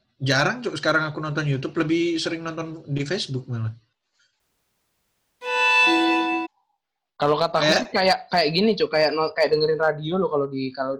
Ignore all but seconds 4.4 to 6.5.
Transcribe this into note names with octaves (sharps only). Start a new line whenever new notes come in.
B4 A5
E4 F#5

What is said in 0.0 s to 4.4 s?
jarang cuk sekarang aku nonton YouTube lebih sering nonton di Facebook malah.